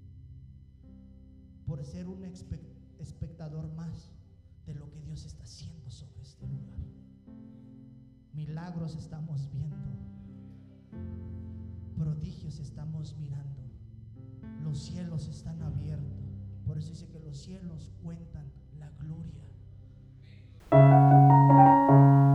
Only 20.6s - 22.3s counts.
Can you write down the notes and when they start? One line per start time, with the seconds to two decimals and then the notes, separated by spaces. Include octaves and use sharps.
20.72 C#3 E5
20.91 F#5
21.11 C#3 F#5
21.30 A#5
21.49 C#4 A#5
21.58 G5
21.66 A#5
21.88 C#3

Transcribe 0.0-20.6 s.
por ser un espectador más de lo que Dios está haciendo sobre este lugar. Milagros estamos viendo, prodigios estamos mirando, los cielos están abiertos. Por eso dice que los cielos cuentan la gloria.